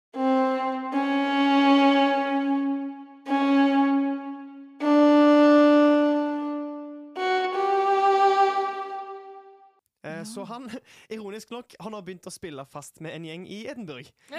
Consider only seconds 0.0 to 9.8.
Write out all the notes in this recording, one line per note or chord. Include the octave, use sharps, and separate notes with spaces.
C4
C#4
C#4
D4
F#4
G4